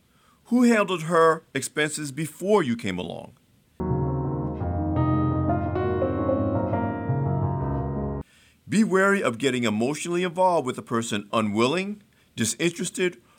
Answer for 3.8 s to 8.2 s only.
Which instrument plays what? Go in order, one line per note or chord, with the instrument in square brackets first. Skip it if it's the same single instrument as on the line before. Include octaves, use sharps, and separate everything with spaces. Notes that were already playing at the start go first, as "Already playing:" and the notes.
Already playing: [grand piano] D#2 D#3 F#3 C4 [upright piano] F#4
[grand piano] C#3
C4
D#2
G#3
F2
D#3
[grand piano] C3 [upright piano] D#4
[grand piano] G#3
F2
[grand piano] G#2 [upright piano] F4
[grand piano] G#2
[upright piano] F#4
[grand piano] A#3
[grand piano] F3 [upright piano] C4
[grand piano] G#2 [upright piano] C#4
[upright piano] C4
[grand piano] G#2
[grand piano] F#2 [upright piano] A#3
[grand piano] F#2 [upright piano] A#3
[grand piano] F3
C#3
F#2
F#2
C#2
C#2
G#3